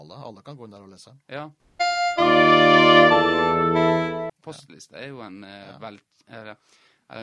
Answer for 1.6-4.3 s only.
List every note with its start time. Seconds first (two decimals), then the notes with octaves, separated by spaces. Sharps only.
1.80 F5
2.18 D#2 D#4 F4 D5
3.11 E2 E3 A4 A5
3.75 E4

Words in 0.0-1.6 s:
alle. Alle kan gå inn der og lese. Ja,